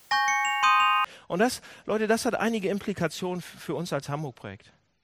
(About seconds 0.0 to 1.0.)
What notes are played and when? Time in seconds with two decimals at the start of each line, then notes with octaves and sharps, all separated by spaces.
0.11 G#5 C#6 G6 A#6
0.28 C#7
0.45 F7
0.63 C6 D#6 G6 D#7
0.80 F7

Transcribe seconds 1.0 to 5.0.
Und das, Leute, das hat einige Implikationen für uns als Hamburg-Projekt.